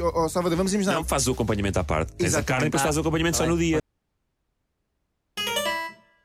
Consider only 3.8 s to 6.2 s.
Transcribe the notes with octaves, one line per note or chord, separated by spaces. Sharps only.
G#4
A#4
D5
E4